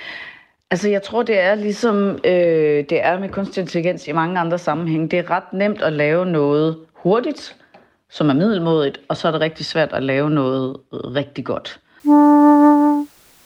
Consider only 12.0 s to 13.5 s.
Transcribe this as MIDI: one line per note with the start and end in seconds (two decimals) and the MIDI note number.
12.06 12.99 62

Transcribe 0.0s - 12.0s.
Altså, jeg tror, det er ligesom øh, det er med kunstig intelligens i mange andre sammenhænge. Det er ret nemt at lave noget hurtigt, som er middelmådigt, og så er det rigtig svært at lave noget rigtig godt.